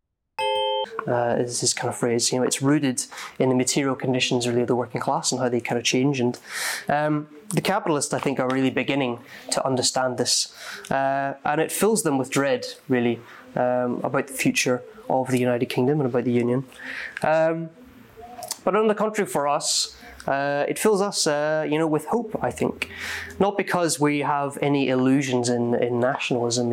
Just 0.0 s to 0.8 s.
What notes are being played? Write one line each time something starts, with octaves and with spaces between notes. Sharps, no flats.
G#4 C5 A5 G7
G7